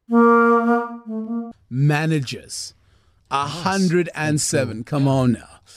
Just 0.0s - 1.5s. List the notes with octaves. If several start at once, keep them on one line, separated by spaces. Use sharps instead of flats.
A#3
A3
A#3